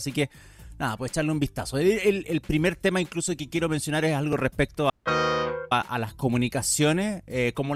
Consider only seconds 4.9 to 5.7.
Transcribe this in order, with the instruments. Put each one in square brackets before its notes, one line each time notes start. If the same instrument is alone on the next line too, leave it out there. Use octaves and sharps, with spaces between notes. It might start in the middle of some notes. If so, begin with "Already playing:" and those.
[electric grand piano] D#2 D#3 F#4 [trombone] B4 [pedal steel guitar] C5 C#6 F6 [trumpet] D#5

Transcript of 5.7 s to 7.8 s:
a, las comunicaciones, eh, como